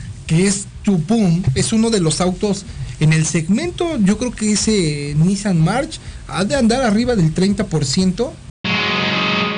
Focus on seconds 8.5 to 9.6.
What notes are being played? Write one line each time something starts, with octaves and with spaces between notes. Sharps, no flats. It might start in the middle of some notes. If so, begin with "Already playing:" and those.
F#3 G#3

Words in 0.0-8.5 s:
que es Chupum? Es uno de los autos en el segmento. Yo creo que ese Nissan March ha de andar arriba del 30%